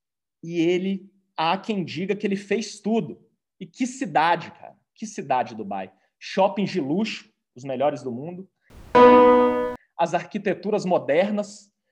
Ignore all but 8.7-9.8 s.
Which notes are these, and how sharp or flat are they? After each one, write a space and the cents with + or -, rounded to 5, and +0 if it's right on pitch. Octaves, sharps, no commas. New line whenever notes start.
B3 +0 D#4 -25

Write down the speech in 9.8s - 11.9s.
As arquiteturas modernas